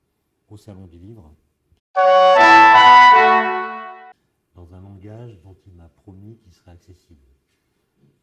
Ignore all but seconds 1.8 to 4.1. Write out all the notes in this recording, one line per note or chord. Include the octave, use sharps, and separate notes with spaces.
C#5 F#5
B3 E4 E5 A5
F#5 B5
A3 F#4